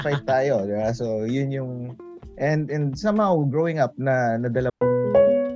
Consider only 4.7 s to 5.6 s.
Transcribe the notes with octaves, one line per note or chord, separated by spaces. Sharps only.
B2 B4
G#3
C#5
B3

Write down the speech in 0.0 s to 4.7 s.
fight tayo di ba so yun yung and and somehow growing up na nadala